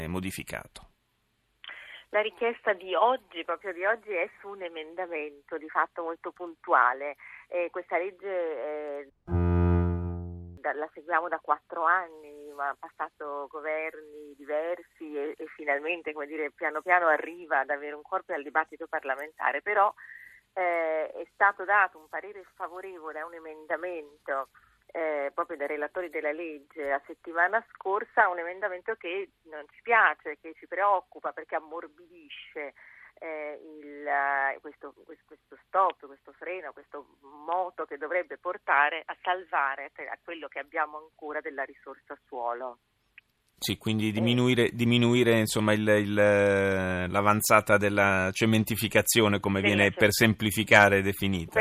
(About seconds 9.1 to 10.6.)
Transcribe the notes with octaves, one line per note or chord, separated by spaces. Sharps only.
F2